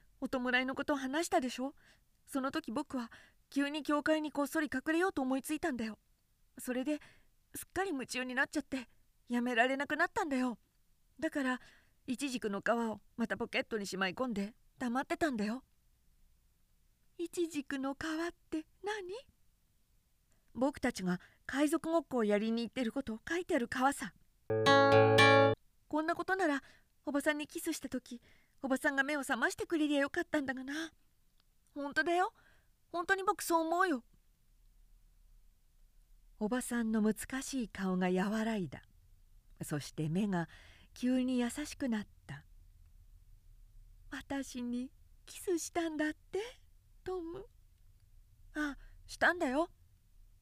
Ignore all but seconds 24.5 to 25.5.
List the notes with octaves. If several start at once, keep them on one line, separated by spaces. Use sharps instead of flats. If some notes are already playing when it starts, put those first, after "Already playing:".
Already playing: A2
C#4
A2
C#4 D5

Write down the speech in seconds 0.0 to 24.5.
お弔いのことを話したでしょ？その時僕は急に教会にこっそり隠れようと思いついたんだよ。それですっかり夢中になっちゃってやめられなくなったんだよ。だからイチジクの皮をまたポケットにしまい込んで黙ってたんだよ。イチジクの皮って何？僕たちが海賊ごっこをやりに行ってることを書いてある皮さ。